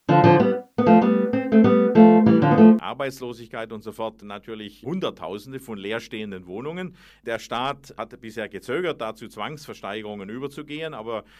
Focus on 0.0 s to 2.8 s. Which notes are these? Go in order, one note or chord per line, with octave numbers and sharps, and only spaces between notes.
D3 F3
D3 F3
G3 B3
B3
F3 A3
G3 B3
C4
A3 C4
G3 B3
F3 A3
E3 G3
D3 F3
B3
F3 A3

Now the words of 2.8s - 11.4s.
Arbeitslosigkeit und so fort natürlich Hunderttausende von leerstehenden Wohnungen. Der Staat hat bisher gezögert, dazu Zwangsversteigerungen überzugehen, aber